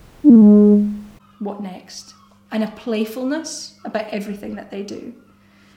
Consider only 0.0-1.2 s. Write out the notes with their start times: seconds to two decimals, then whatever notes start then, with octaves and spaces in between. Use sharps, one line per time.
0.24 D4
0.30 A#3
0.36 A3
0.42 G#3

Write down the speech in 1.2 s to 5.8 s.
what next? and a playfulness about everything that they do.